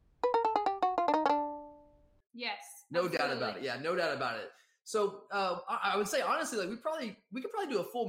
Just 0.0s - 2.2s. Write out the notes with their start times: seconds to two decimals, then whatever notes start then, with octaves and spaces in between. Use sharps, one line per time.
0.23 B4
0.34 A#4
0.45 A4
0.56 G#4
0.66 G4
0.82 F#4
0.98 F4
1.08 D4
1.14 D#4
1.26 C#4
1.29 D4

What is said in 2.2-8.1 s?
Yes. No absolutely. doubt about it. Yeah, no doubt about it. So uh, I would say honestly, like we probably we could probably do a full